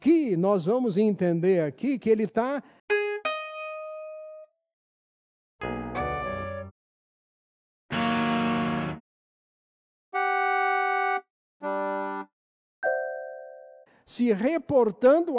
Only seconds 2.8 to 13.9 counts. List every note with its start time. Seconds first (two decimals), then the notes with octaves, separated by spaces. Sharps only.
2.90 G#4
3.25 D#5
5.61 B1 A#3 G#4
5.95 D2 B3 D5 F#5
6.24 F#2 G3 C#5
7.92 D#2 F#3 A#3
10.14 G4 F#5
11.62 G3 D4
12.83 C5 D5 E5 F#5 G6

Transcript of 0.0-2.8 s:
que nós vamos entender aqui que ele está